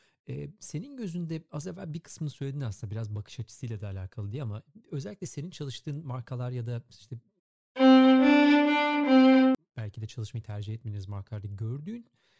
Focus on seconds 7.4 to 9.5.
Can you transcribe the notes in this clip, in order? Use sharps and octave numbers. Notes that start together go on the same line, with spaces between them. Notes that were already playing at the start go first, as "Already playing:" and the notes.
C4
D4
D4
C4